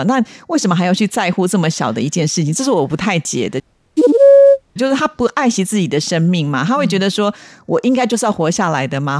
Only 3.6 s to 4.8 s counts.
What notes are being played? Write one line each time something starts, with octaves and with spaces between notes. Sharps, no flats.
D#4
B4
D4
A#4
C#5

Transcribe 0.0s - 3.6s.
那为什么还要去在乎这么小的一件事情？这是我不太解的。